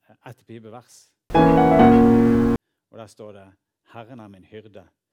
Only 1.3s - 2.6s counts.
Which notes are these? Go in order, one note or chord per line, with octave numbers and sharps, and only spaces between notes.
E3 A#3 C#4 G#5
F#5
E5
A#2 A#3 C#4 F#5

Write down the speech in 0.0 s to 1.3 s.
et pipevers.